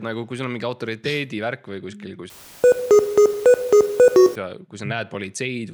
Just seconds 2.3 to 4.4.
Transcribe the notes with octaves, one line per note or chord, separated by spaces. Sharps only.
B4
G#4
G#4
B4
G#4
B4
F#4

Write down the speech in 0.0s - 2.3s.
nagu, kui sul on mingi autoriteedi värk või kuskil, kui